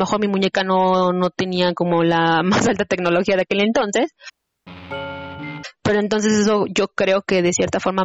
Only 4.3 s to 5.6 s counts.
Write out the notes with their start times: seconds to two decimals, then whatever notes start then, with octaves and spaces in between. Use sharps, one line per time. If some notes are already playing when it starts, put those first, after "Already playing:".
4.67 F2 C#4
4.91 C#3 A5 F6 C#7 F#7
5.39 D#2 D4 C7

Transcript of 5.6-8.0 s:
pero entonces eso yo creo que de cierta forma